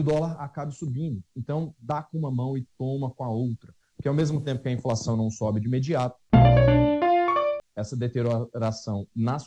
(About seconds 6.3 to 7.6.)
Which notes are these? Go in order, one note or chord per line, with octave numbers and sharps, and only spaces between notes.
B1 B2 A3 F5
D5
C#5
D4 D5
F4 F5
C#6
D5 D6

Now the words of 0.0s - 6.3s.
dólar acabe subindo. Então, dá com uma mão e toma com a outra. Porque ao mesmo tempo que a inflação não sobe de imediato,